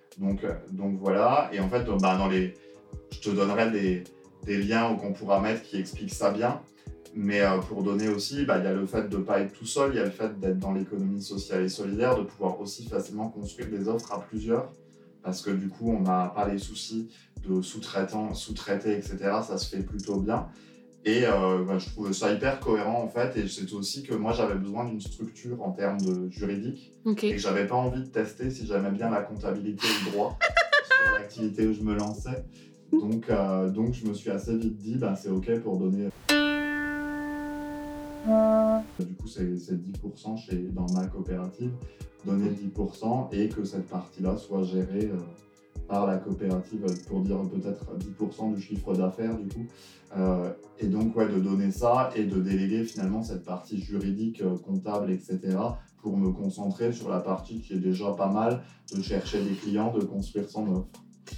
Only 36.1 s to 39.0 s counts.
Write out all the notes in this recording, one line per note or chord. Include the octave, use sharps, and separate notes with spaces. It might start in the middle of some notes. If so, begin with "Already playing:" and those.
D4
A3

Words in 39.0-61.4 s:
du coup c'est 10% chez, dans ma coopérative, donner 10% et que cette partie-là soit gérée par la coopérative pour dire peut-être 10% du chiffre d'affaires du coup. Euh, et donc ouais, de donner ça et de déléguer finalement cette partie juridique, euh, comptable, etc. pour me concentrer sur la partie qui est déjà pas mal, de chercher des clients, de construire son offre.